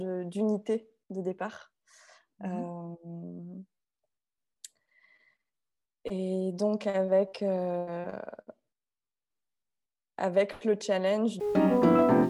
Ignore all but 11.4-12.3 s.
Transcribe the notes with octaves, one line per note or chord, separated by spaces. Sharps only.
G#4
F#3 G3 C#4 D#4 D#5
B3
G1 F3 A#3 E4
E5 E6
C3 F3 A3 D4 G5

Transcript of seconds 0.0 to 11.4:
d'unité de, départ. Mhm. Et donc avec, euh, avec le challenge